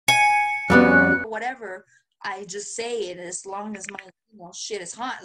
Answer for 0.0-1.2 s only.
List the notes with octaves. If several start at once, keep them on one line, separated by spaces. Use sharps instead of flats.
G#5 C#7
F2 G3 B3 C#4 F#4 F#6